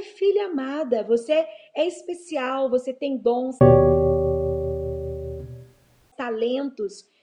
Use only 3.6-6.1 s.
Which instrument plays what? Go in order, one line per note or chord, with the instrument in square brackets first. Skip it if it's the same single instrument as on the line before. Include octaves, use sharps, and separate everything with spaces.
[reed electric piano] D#2 B2 G4 C#5 D5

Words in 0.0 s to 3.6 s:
filha amada, você é especial, você tem dons,